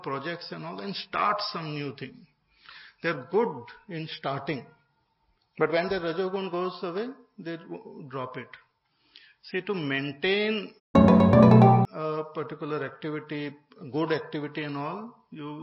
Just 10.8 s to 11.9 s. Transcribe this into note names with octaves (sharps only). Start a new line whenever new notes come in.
G2 F#3 A3 C#4 C#5
B4
C#5
B2 F#3 A3 D5
B4
A4
G4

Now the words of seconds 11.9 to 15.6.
a particular activity, good activity and all, you